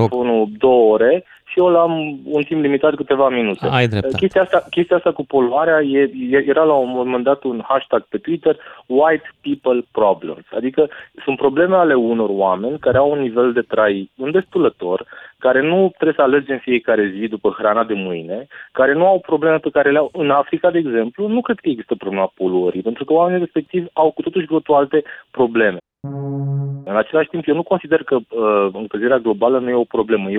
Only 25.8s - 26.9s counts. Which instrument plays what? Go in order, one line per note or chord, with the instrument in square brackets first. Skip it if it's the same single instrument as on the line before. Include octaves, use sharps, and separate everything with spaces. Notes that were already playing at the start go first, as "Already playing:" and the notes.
[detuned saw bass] C#3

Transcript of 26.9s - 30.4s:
În același timp, eu nu consider că uh, încălzirea globală nu e o problemă, e